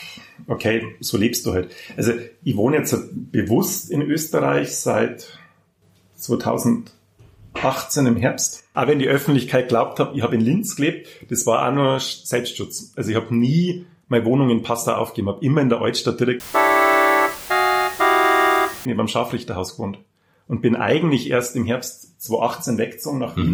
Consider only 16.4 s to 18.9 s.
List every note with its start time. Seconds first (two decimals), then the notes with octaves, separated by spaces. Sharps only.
16.54 D4 E4 G4 A4 C#5 E5
17.50 F#4 D#5 F5 G#5
18.00 E4 F#4 G4 D#5 F5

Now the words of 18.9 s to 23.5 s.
neben dem Scharfrichterhaus gewohnt und bin eigentlich erst im Herbst 2018 weggezogen nach Wien.